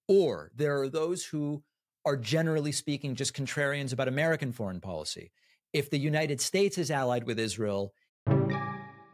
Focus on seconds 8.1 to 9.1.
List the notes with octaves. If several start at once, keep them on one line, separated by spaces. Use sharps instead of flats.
A2 C#3 E3 G3
G#5 D6 A#6